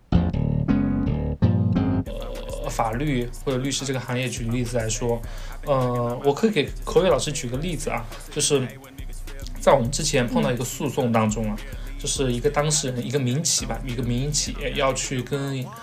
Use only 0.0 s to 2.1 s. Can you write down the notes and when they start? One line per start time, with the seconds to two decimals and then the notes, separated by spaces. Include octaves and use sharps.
0.12 A1 E2 F3
0.33 D1
0.68 F#1 G#3 B3 C#4
1.06 D1
1.42 G2 A#2 F3
1.75 G#1 F#2 G#3 C4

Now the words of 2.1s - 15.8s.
呃法律或者律师这个行业举例子来说，呃，我可以给口语老师举个例子啊，就是在我们之前碰到一个诉讼当中啊，就是一个当事人，一个民企吧，一个民营企业要去跟